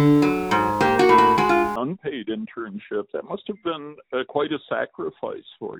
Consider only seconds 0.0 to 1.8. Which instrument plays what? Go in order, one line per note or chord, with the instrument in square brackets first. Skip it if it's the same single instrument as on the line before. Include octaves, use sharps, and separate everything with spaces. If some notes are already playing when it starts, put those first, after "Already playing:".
Already playing: [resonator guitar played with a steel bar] D3
F#3
G#2
A#3 G4
F#4
A2
F#4
G#3 F#4
F4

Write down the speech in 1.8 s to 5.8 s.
unpaid internship. That must have been uh, quite a sacrifice for